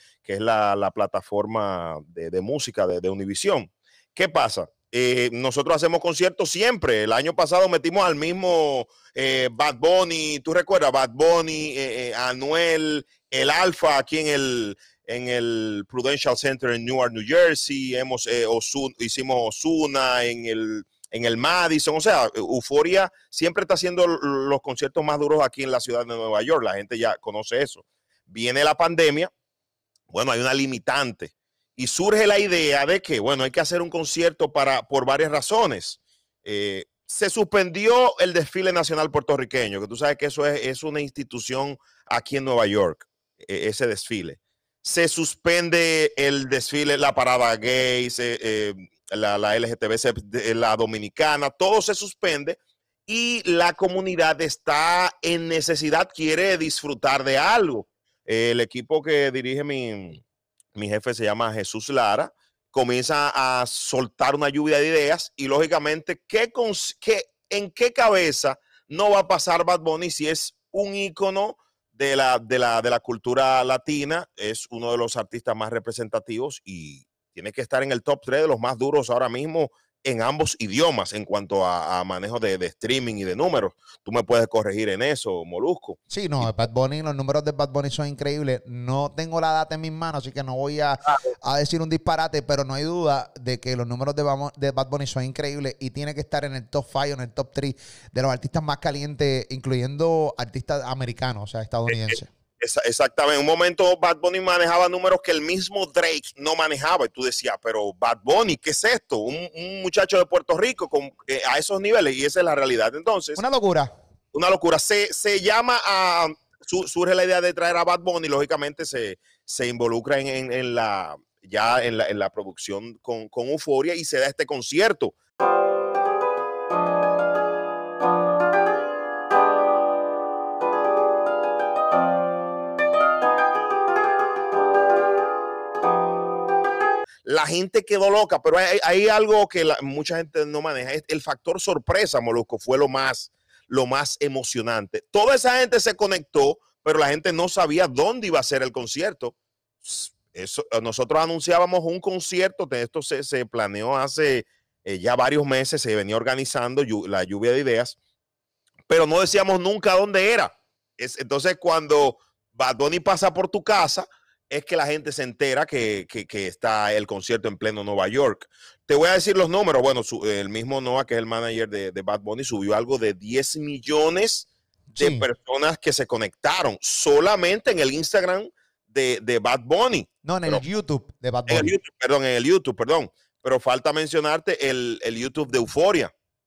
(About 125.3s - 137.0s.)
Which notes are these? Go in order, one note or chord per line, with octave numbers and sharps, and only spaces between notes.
G3 B3 F4 C5
G4
G#4
B4
G#4
F3 G#3 D4 F4 D#5
G#5
G#5
F5
G#4
F3 B3 D4
F4
G4
G#4
G#3 B3 D4 G4
G#3 D4 F4 B4
G#4
G4
G#4
F5
G#5
G5
D#5
F3 C4 F4 D5
D5
D#5
F5
B3 D#4 G#5
G5
G#4
G4
F4
G#4
G4
G#4
G4
G#3 B3 D4 G4
G4
F4
G4
G#4
G#4
F3 B3 D#4 G4
G4
G4
G#4